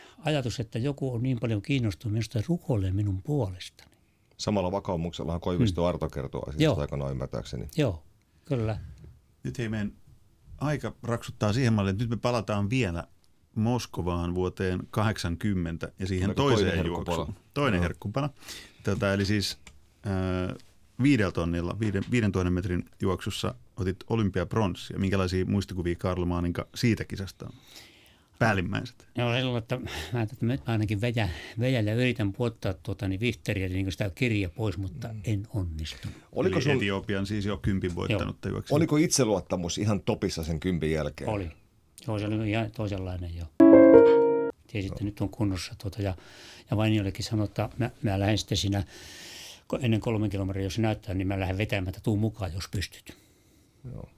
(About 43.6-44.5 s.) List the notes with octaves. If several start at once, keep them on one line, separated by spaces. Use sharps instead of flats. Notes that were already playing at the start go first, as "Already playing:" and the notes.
Already playing: C#4 E4
C5
A#4